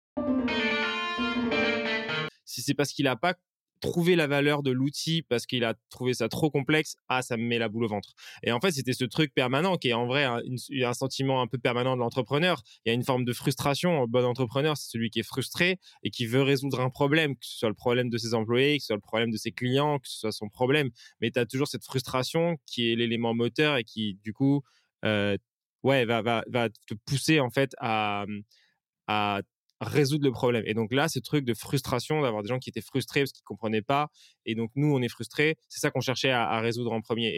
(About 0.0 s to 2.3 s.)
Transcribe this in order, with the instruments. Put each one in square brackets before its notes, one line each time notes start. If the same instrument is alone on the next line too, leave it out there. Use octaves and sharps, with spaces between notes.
[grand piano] D4
C4
A#3
[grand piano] A3 [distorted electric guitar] D#4
[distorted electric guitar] D4
D4
F4
[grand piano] A#3
A#3
A3
[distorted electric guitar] C4 [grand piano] D4
[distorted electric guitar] A#3
A3
D#3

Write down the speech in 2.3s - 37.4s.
Si c'est parce qu'il a pas trouver la valeur de l'outil parce qu'il a trouvé ça trop complexe, ah, ça me met la boule au ventre. Et en fait, c'était ce truc permanent qui est en vrai un, un sentiment un peu permanent de l'entrepreneur. Il y a une forme de frustration. Un bon entrepreneur, c'est celui qui est frustré et qui veut résoudre un problème, que ce soit le problème de ses employés, que ce soit le problème de ses clients, que ce soit son problème. Mais tu as toujours cette frustration qui est l'élément moteur et qui, du coup, euh, ouais, va, te pousser en fait à résoudre le problème. Et donc là, ce truc de frustration, d'avoir des gens qui étaient frustrés parce qu'ils comprenaient pas, et donc nous, on est frustrés, c'est ça qu'on cherchait à, résoudre en premier.